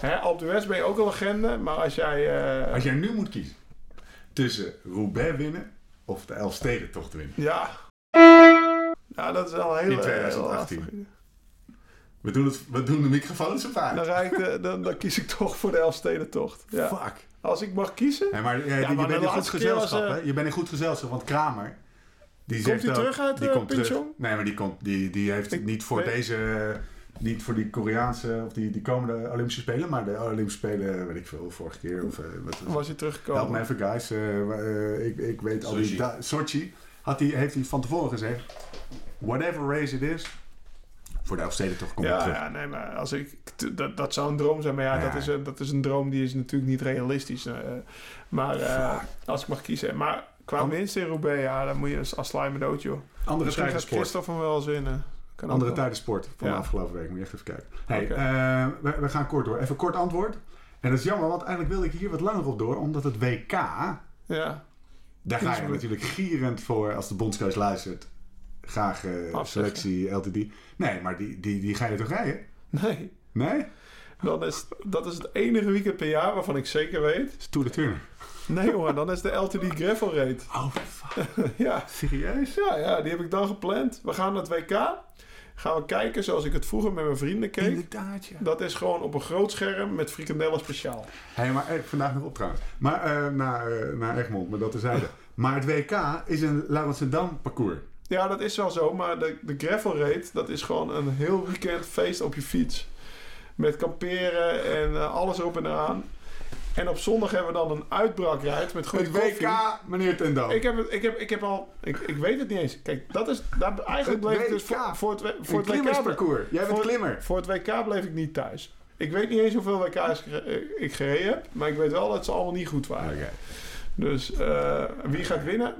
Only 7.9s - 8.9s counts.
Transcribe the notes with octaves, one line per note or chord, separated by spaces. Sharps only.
E4